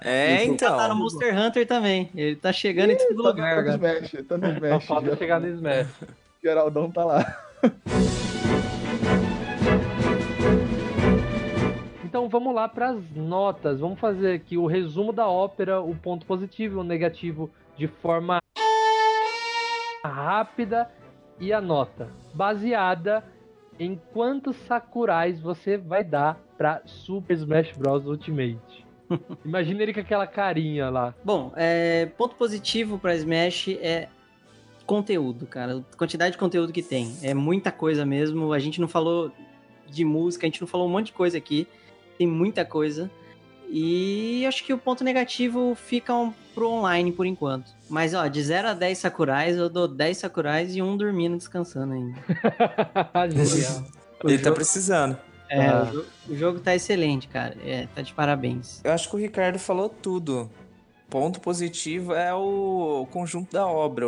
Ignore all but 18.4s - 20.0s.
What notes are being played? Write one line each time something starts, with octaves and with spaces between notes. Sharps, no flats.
A4
A#4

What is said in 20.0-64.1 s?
rápida e a nota, baseada em quantos sakurais você vai dar para Super Smash Bros Ultimate. Imagina ele com aquela carinha lá. Bom, é, ponto positivo pra Smash é conteúdo, cara. Quantidade de conteúdo que tem. É muita coisa mesmo. A gente não falou de música, a gente não falou um monte de coisa aqui. Tem muita coisa. E acho que o ponto negativo fica um, pro online por enquanto. Mas, ó, de 0 a 10 sakurais, eu dou 10 sakurais e um dormindo, descansando ainda. Ele tá jogo- precisando. É, Ah. o, jo- o jogo tá excelente, cara. É, tá de parabéns. Eu acho que o Ricardo falou tudo. Ponto positivo é o conjunto da obra.